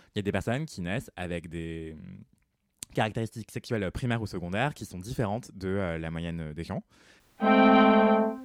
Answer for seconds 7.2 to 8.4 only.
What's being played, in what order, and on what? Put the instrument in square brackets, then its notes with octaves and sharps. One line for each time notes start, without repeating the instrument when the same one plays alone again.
[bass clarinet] G#3 [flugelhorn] A3 [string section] C4 G5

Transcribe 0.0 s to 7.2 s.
y a des personnes qui naissent avec des hum, caractéristiques sexuelles primaires ou secondaires qui sont différentes de la moyenne des gens.